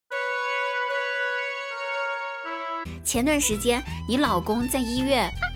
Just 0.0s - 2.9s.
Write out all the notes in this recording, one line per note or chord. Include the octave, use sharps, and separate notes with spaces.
B4 C#5
B4 C#5
A#4
E4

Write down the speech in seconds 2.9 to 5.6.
：“前段时间你老公在医院